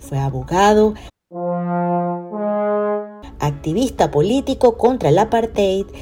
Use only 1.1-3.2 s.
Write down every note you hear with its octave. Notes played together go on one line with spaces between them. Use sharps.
F3
G#3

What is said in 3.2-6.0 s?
activista político contra el apartheid